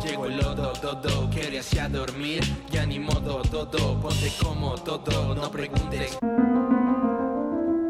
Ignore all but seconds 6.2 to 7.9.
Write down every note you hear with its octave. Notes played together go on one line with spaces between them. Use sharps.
A#3
B3
C4
B3
C4
A#3
C4
D4
E4
E4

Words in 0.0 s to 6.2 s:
llegó el lodo, todo, querías ya dormir, ya ni modo, todo, ponte como todo, no preguntes